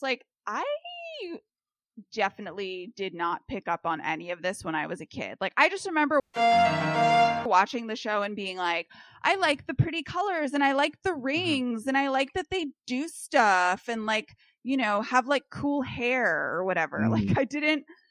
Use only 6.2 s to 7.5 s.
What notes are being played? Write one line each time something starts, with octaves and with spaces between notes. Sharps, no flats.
A#3 F5
F#2
D#3 E5
D#3
A#3 F5
A#3